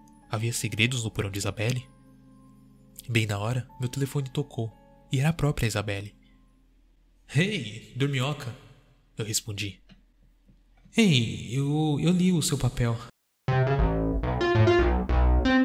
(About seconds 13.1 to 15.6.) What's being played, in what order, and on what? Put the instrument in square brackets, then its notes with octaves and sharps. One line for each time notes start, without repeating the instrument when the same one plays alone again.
[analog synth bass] C3
C#3
A1
B1
F4
A2
F4
B1
B1
C4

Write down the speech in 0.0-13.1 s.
Havia segredos no porão de Isabelle? Bem na hora, meu telefone tocou, e era a própria Isabelle. Hey, dormioca! Eu respondi. Ei, eu, eu li o seu papel.